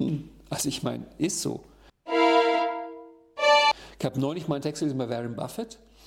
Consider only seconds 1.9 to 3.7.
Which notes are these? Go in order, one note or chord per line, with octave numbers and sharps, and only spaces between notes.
E4 A#4 F5
D5 A5